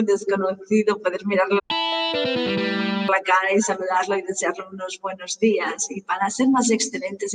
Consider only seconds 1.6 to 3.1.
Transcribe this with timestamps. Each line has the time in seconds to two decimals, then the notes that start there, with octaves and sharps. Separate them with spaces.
1.70 E4 A5
1.92 E5
2.14 D4 B4
2.25 C4
2.35 B3 E4
2.46 G3
2.57 G3 A3
2.79 A3